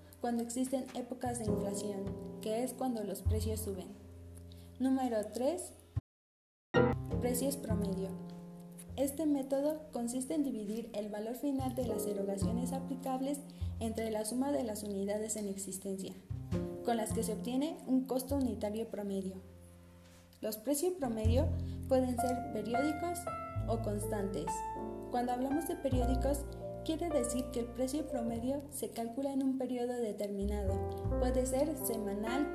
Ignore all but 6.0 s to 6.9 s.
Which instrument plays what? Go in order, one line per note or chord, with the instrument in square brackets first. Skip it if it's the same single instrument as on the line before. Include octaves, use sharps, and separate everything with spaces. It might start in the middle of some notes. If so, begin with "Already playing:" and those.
[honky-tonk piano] F2 C3 A#3 [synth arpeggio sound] B4 F6 A#6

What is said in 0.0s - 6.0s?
cuando existen épocas de inflación, que es cuando los precios suben. Número 3